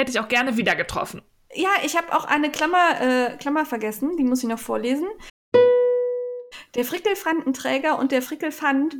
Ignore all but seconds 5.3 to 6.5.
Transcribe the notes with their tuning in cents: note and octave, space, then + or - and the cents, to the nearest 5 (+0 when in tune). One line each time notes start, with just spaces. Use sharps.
B4 -5